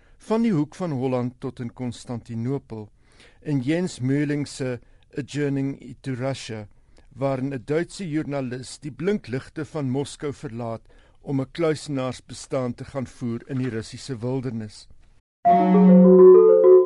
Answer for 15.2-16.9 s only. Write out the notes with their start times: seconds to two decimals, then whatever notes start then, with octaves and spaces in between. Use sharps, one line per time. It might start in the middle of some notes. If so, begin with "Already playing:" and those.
15.45 F#3 F5
15.59 D#4
15.74 G#4
15.89 C5
16.04 F#4
16.19 F#4
16.34 A4
16.49 C5
16.64 F#4